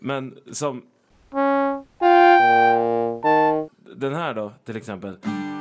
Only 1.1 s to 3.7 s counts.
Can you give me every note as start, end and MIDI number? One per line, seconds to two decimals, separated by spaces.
1.35 1.79 61
2.02 2.35 65
2.02 2.85 79
2.40 3.16 46
3.24 3.59 51
3.24 3.51 81